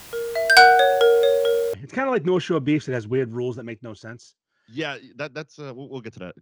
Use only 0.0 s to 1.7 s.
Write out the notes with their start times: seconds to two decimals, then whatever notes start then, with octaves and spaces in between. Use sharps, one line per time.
0.13 A#4
0.35 E5
0.50 G6
0.57 A#4 F#5 F#6
0.79 C#5
1.01 A#4
1.23 C#5
1.45 A#4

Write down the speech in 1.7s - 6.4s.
It's kind of like North Shore Beefs It has weird rules that make no sense. yeah, that that's uh we'll, we'll get to that.